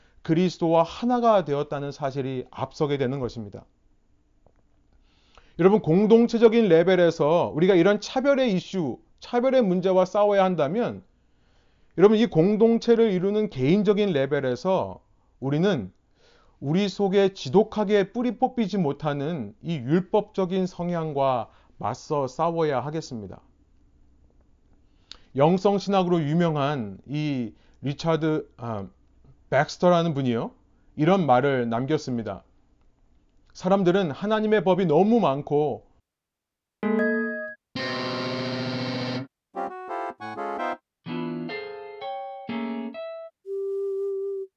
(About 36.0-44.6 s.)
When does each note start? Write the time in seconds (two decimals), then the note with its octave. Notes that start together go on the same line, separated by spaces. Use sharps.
36.83 G#3 A#3 A4
36.99 D#5 G#6
37.76 B2 C4
39.56 G3 C4 C#4 F4 G4
39.70 F#4
39.89 E4 F4 G4 A4 C5
40.21 A2 F#5 G#5 C#6
40.37 G#3 C#4 F4 G#4 A4
40.58 B3 D#4 F4 C5 E5 G5
41.06 E3 F#3 B3 D4 E4 F4
41.49 G#4 A4 C5 F5
42.01 C#5 G5
42.49 A3 A#3 C#4 G#4 A4
42.94 E5
43.46 G4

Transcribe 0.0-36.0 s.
그리스도와 하나가 되었다는 사실이 앞서게 되는 것입니다. 여러분, 공동체적인 레벨에서 우리가 이런 차별의 이슈, 차별의 문제와 싸워야 한다면 여러분, 이 공동체를 이루는 개인적인 레벨에서 우리는 우리 속에 지독하게 뿌리 뽑히지 못하는 이 율법적인 성향과 맞서 싸워야 하겠습니다. 영성 신학으로 유명한 이 리차드 아, 백스터라는 분이요. 이런 말을 남겼습니다. 사람들은 하나님의 법이 너무 많고